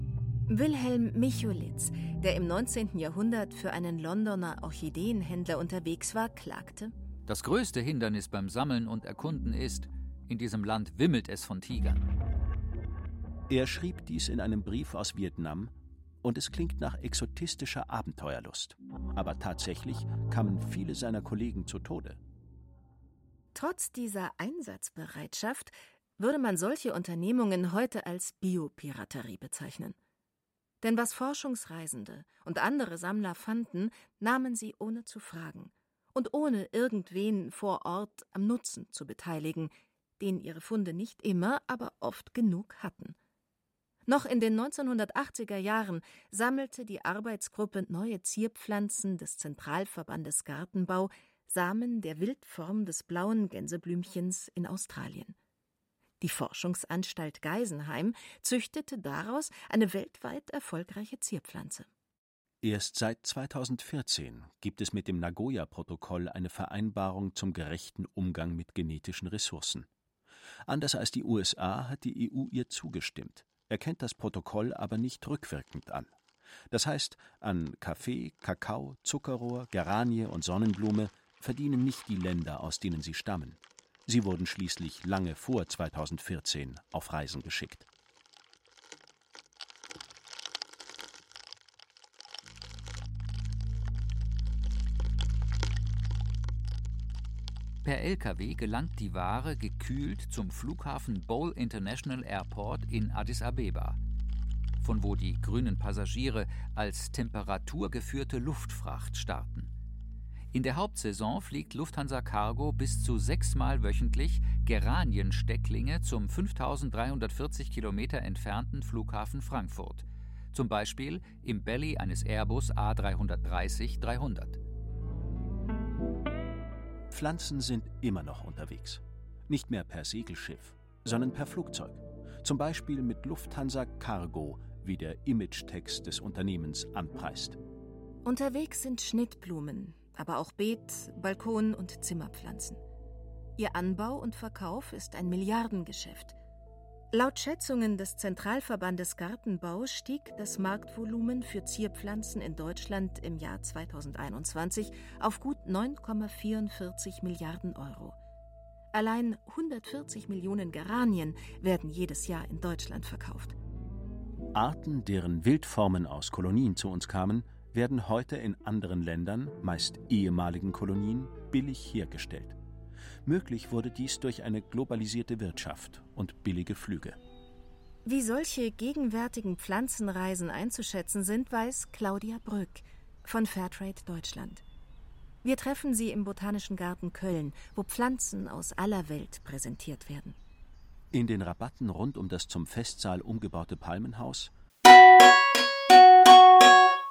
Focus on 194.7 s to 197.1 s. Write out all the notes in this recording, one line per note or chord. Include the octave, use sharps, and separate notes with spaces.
F#4 B5
C#5
C#5
F#4
F#4 C#6
C#5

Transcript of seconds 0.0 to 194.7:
Wilhelm Micholitz, der im 19. Jahrhundert für einen Londoner Orchideenhändler unterwegs war, klagte: Das größte Hindernis beim Sammeln und Erkunden ist, in diesem Land wimmelt es von Tigern. Er schrieb dies in einem Brief aus Vietnam, und es klingt nach exotistischer Abenteuerlust. Aber tatsächlich kamen viele seiner Kollegen zu Tode. Trotz dieser Einsatzbereitschaft würde man solche Unternehmungen heute als Biopiraterie bezeichnen. Denn was Forschungsreisende und andere Sammler fanden, nahmen sie ohne zu fragen und ohne irgendwen vor Ort am Nutzen zu beteiligen, den ihre Funde nicht immer, aber oft genug hatten. Noch in den 1980er Jahren sammelte die Arbeitsgruppe Neue Zierpflanzen des Zentralverbandes Gartenbau Samen der Wildform des blauen Gänseblümchens in Australien. Die Forschungsanstalt Geisenheim züchtete daraus eine weltweit erfolgreiche Zierpflanze. Erst seit 2014 gibt es mit dem Nagoya-Protokoll eine Vereinbarung zum gerechten Umgang mit genetischen Ressourcen. Anders als die USA hat die EU ihr zugestimmt, erkennt das Protokoll aber nicht rückwirkend an. Das heißt, an Kaffee, Kakao, Zuckerrohr, Geranie und Sonnenblume verdienen nicht die Länder, aus denen sie stammen. Sie wurden schließlich lange vor 2014 auf Reisen geschickt. Per Lkw gelangt die Ware gekühlt zum Flughafen Bole International Airport in Addis Abeba, von wo die grünen Passagiere als temperaturgeführte Luftfracht starten. In der Hauptsaison fliegt Lufthansa Cargo bis zu sechsmal wöchentlich Geranienstecklinge zum 5340 Kilometer entfernten Flughafen Frankfurt, zum Beispiel im Belly eines Airbus A330-300. Pflanzen sind immer noch unterwegs. Nicht mehr per Segelschiff, sondern per Flugzeug. Zum Beispiel mit Lufthansa Cargo, wie der Image-Text des Unternehmens anpreist. Unterwegs sind Schnittblumen, aber auch Beet-, Balkon- und Zimmerpflanzen. Ihr Anbau und Verkauf ist ein Milliardengeschäft. Laut Schätzungen des Zentralverbandes Gartenbau stieg das Marktvolumen für Zierpflanzen in Deutschland im Jahr 2021 auf gut 9,44 Milliarden Euro. Allein 140 Millionen Geranien werden jedes Jahr in Deutschland verkauft. Arten, deren Wildformen aus Kolonien zu uns kamen, werden heute in anderen Ländern, meist ehemaligen Kolonien, billig hergestellt. Möglich wurde dies durch eine globalisierte Wirtschaft und billige Flüge. Wie solche gegenwärtigen Pflanzenreisen einzuschätzen sind, weiß Claudia Brück von Fairtrade Deutschland. Wir treffen sie im Botanischen Garten Köln, wo Pflanzen aus aller Welt präsentiert werden. In den Rabatten rund um das zum Festsaal umgebaute Palmenhaus